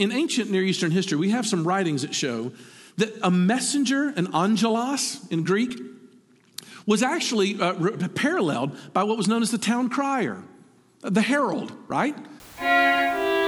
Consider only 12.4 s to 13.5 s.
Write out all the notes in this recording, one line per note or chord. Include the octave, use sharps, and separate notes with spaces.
C#4 F4
E4 G4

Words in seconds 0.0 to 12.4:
In ancient Near Eastern history, we have some writings that show that a messenger, an angelos in Greek, was actually uh, paralleled by what was known as the town crier, the herald, right?